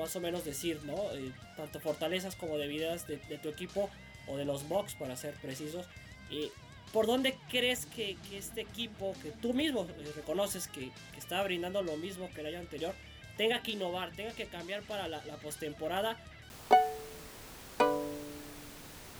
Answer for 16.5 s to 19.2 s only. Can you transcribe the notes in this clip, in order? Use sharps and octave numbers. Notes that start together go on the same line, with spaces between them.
A4 F#5
D3 B4